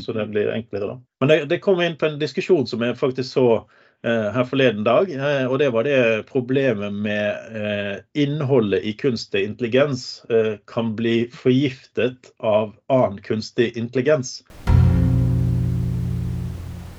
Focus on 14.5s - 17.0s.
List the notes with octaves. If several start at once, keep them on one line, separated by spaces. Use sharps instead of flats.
B1 F2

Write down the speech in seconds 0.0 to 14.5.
så, det blir enklere da. Men det, det kom inn på en diskusjon som jeg faktisk så Eh, her forleden dag. Eh, og det var det problemet med eh, innholdet i kunstig intelligens kan bli forgiftet av annen kunstig intelligens.